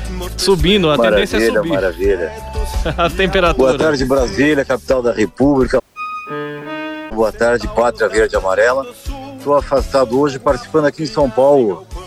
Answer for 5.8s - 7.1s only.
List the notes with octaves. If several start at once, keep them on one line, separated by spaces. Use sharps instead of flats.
D#6
D3
D#4